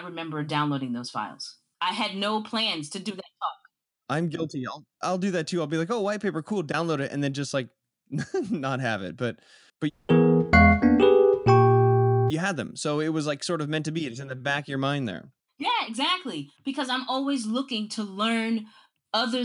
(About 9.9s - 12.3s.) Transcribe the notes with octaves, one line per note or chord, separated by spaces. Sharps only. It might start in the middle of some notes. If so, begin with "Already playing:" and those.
E3 B3 G#4 A#4
E2 G#3 F5 C#6 F#6 C7
A#3 B3 D4
G4 G#4 B4
A#2 G4 G5 C#6